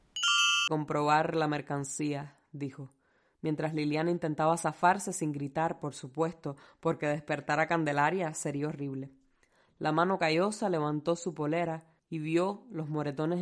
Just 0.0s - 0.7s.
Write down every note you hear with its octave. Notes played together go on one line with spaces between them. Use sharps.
F#7
F6 F7 G7
D6
E7 F#7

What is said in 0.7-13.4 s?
comprobar la mercancía, dijo, mientras Liliana intentaba zafarse sin gritar, por supuesto, porque despertar a Candelaria sería horrible. La mano callosa levantó su polera y vio los moretones